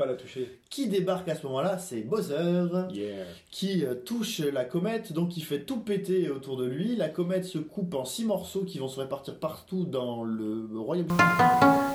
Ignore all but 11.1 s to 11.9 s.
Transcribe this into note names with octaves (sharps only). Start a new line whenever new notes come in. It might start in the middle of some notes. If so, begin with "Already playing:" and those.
Already playing: F3
F4
B3
C#4